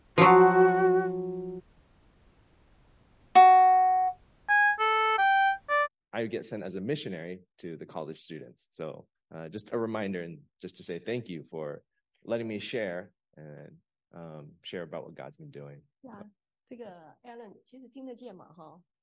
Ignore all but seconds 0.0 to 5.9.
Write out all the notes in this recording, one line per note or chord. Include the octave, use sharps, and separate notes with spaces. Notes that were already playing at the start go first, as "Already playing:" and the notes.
F3 F#3 F#4
F#4
G#5
A4
G5
D5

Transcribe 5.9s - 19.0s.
I get sent as a missionary to the college students. So uh, just a reminder and just to say thank you for letting me share and um, share about what God's been doing. Yeah，这个 Alan 其实听得见嘛哈